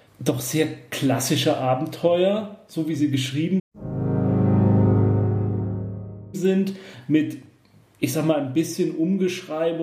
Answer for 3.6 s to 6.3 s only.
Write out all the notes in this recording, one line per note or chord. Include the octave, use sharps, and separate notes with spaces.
G#1 D2 G#2 C3 D#3 F#3